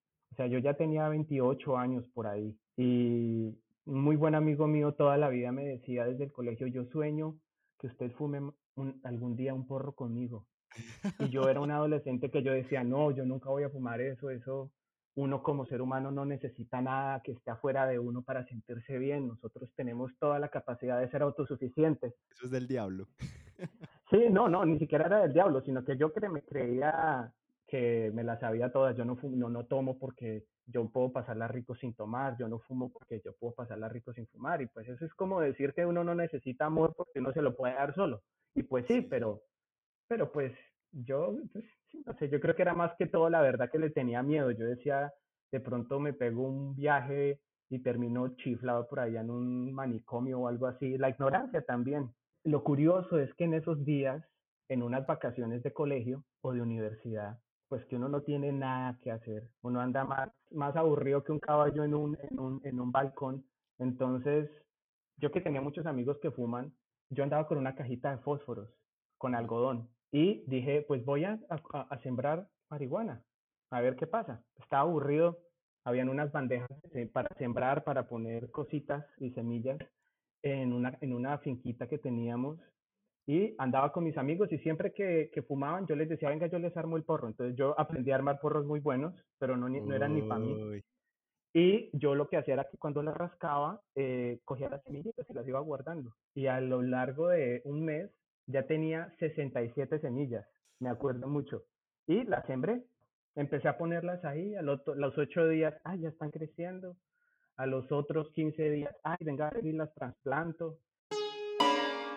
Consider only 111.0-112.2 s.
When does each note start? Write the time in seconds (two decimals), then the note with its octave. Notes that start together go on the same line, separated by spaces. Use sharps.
111.11 G#4
111.60 A#3 C#4 D4 B5